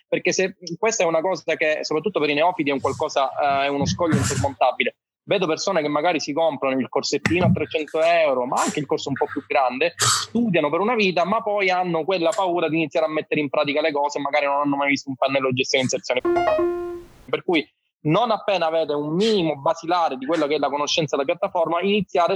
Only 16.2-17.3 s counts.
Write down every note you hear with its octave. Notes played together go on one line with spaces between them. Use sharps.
F4
F5
D#5
F4